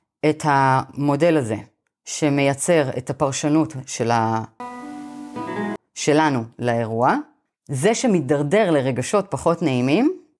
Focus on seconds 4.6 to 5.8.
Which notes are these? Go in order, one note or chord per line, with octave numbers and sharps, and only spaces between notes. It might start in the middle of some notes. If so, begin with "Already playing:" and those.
Already playing: B3
D4
B3 E4
F#3
G#3